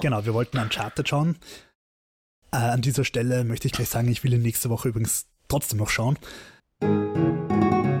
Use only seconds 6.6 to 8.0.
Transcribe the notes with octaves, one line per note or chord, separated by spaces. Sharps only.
G#2 D#3 G#4
D#2 C#3 E3
G#2 E3 F#4
F#4
F#4
C#3 F#4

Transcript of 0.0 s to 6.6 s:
Genau, wir wollten Uncharted schauen. Äh, an dieser Stelle möchte ich gleich sagen, ich will ihn nächste Woche übrigens trotzdem noch schauen.